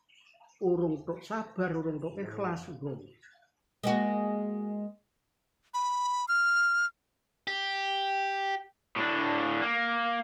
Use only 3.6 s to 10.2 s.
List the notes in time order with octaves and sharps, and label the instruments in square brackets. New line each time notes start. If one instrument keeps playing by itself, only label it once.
[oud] G#3 A#3 F#4
[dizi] B5
F6
[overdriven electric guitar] G4
A2 D4
A#3